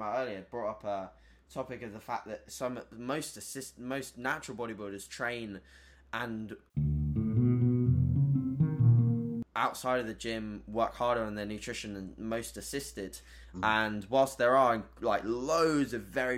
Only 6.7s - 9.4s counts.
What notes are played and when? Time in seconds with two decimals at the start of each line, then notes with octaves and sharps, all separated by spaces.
6.77 D2
7.16 A2
7.37 B2
7.61 B2
7.86 F1
8.16 C#3
8.35 C4
8.60 D#3
8.79 A#2
8.99 A#3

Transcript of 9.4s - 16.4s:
outside of the gym work harder on their nutrition than most assisted. And whilst there are like loads of very